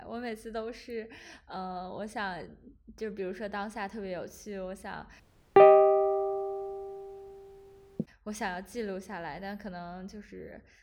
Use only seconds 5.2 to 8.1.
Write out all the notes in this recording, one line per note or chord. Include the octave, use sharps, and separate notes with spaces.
G4 D#5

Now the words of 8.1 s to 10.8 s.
我想要记录下来，但可能就是，